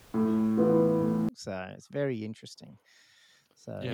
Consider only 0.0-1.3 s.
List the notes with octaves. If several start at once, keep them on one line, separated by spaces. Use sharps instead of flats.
A2
E3 B3 F4
A2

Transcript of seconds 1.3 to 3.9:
So it's very interesting. So Yeah.